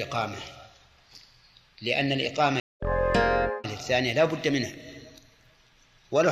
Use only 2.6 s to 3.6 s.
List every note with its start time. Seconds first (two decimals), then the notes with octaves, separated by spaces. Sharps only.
2.82 F1 G#4 C5 D5
3.14 A#3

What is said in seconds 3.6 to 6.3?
الثانية لا بد منها ولو